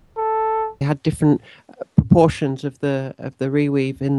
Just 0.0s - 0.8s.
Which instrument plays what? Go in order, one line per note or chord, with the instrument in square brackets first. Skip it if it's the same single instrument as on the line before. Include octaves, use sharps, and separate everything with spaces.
[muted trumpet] A4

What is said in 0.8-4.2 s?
had different uh, proportions of the of the reweave in